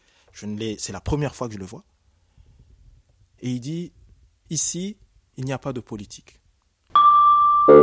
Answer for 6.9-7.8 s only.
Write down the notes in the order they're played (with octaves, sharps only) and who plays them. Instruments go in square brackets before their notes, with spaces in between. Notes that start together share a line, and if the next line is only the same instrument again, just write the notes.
[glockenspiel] D6
[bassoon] D2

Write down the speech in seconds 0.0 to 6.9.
Je ne l'ai, c'est la première fois que je le vois. Et il dit Ici, il n'y a pas de politique.